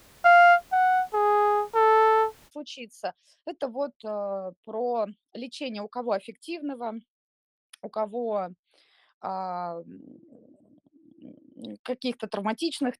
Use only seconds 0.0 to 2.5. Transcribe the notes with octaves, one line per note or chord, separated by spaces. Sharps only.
F5
F#5
G#4
A4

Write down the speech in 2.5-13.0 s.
случится. Это вот а, про лечение у кого аффективного, у кого а, каких-то травматичных